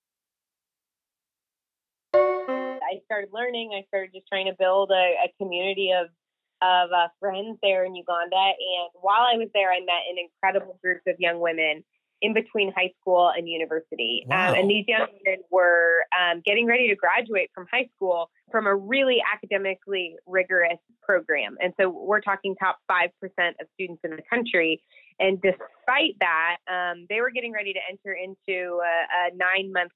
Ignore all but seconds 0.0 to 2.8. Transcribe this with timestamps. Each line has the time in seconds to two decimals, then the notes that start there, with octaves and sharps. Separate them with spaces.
2.14 F#4 D5
2.48 C4